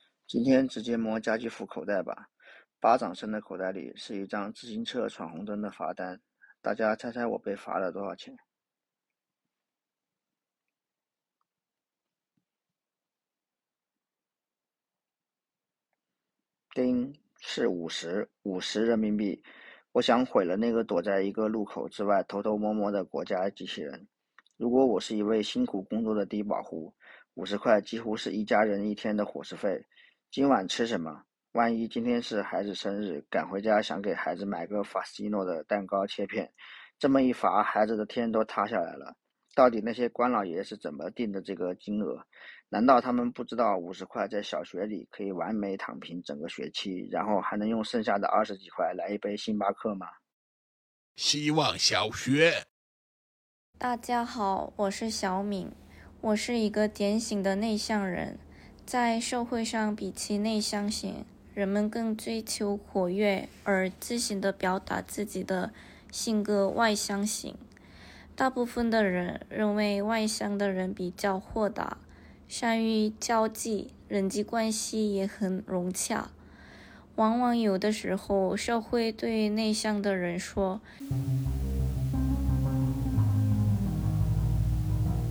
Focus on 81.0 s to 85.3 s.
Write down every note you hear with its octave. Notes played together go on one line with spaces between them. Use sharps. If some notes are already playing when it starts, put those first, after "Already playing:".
Already playing: C#4
C3
C3
C2
C2
C3
C3
C2 C4
C2 C#4
C3 C4
C3 C4
A#1 C#4
A#1
C4
G#2
G#2 C4
A#1 G#3
A#1 G3
G#2 D#3
G#2 D#3
A#1
A#1
G#2
G#2
A#1
A#1